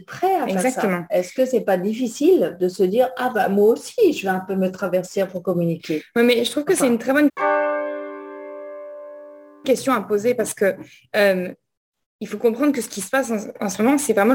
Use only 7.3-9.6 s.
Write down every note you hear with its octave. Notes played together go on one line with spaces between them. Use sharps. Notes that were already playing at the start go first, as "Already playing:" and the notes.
D4 G4 C5 C#5